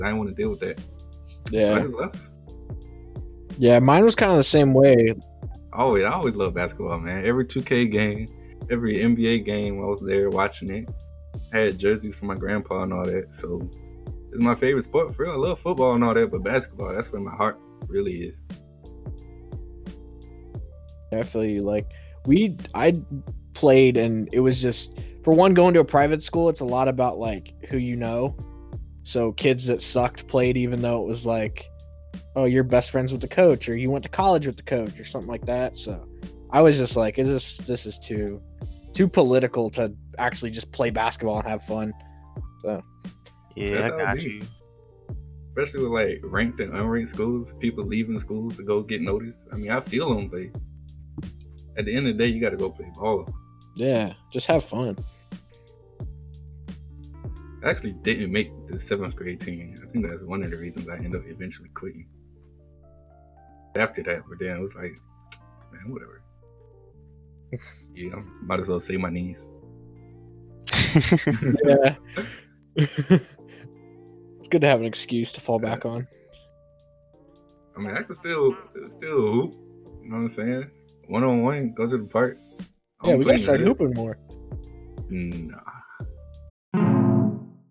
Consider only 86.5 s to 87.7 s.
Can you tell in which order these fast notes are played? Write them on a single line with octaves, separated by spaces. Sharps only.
F#3 G#3 F3 A2 C3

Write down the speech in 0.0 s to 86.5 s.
I didn't want to deal with that. So I Yeah, just left. yeah. Mine was kind of the same way. Oh, I always, I always loved basketball, man. Every 2K game, every NBA game, I was there watching it. I had jerseys for my grandpa and all that. So it's my favorite sport. For real, I love football and all that, but basketball, that's where my heart really is. I feel you. Like we, I played, and it was just for one going to a private school. It's a lot about like who you know. So kids that sucked played, even though it was like, oh, you're best friends with the coach, or you went to college with the coach, or something like that. So I was just like, this this is too too political to actually just play basketball and have fun. So Yeah, I got you. Especially with like ranked and unranked schools, people leaving schools to go get noticed. I mean, I feel them, but at the end of the day, you got to go play ball. yeah, just have fun. I actually didn't make the seventh grade team. I think that's one of the reasons I ended up eventually quitting. After that, but then it was like, man, whatever. yeah, I might as well save my knees. Yeah. it's good to have an excuse to fall back on. I mean, I can still still hoop. You know what I'm saying? One on one, go to the park. I Yeah, don't we play gotta start hooping more. Nah,